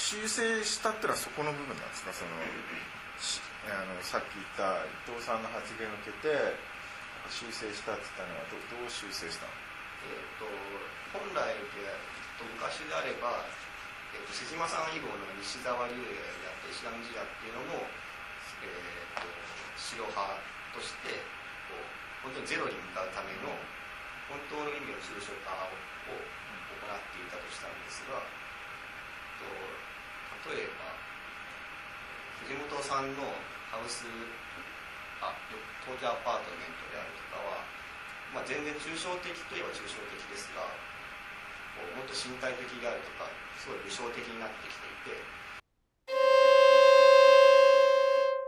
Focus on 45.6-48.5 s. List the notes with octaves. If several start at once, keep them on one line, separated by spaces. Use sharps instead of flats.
C5 C#5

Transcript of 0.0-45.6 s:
修正したってのはそこの部分なんですか？そのあのさっき言った伊藤さんの発言を受けて修正したって言ったのはどどう修正したの？えっ、と本来で昔であればえっと、瀬島さん以後の西澤龍也であった石上時代っていうのも、えーと、白派としてこう本当にゼロに向かうための本当の意味の抽象化を行っていたとしたんですが、と例えば藤本さんのハウスあ東京アパートメントであるとかは、まあ、全然抽象的といえば抽象的ですがこうもっと身体的であるとかすごい武将的になってきていて、